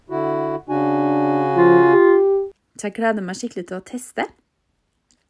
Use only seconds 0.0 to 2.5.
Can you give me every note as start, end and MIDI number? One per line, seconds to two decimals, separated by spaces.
0.10 0.56 50
0.10 0.56 64
0.10 0.56 66
0.69 1.93 49
0.69 1.44 62
0.69 1.93 66
0.69 1.93 80
1.56 1.78 53
1.56 2.20 65
1.93 2.45 67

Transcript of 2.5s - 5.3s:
Så jeg gleder meg skikkelig til å teste.